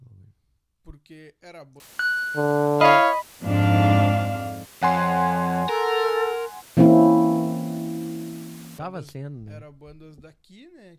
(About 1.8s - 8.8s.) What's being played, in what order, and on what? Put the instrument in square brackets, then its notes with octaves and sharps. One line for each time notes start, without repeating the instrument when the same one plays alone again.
[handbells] F#6
[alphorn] D3
[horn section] E4 C#5 F5 [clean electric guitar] D#5 [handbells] B5
[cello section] F2 G#2 D4 F5
[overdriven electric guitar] F2 [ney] C#5 [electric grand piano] F#5 G#5 C6
[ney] A4 [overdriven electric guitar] A#4
[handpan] E3 A#3 C4 C#4 E4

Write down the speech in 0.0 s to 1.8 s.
mano. Porque era bandas.